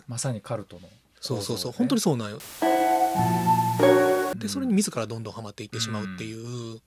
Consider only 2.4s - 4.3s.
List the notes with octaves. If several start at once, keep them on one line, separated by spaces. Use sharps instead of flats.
E4 C5 F#5 A5
A#2 F3 F#3 A5
D4 F#4 A#4 C#5